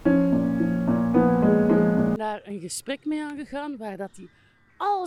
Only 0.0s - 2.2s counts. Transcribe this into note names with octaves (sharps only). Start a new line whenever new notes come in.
F3 C#4
A#2
F3
A#2
F3 B3
A#2 G#3
F3 G#3
A#2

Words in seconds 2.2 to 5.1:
daar een gesprek mee aangegaan waar dat hij al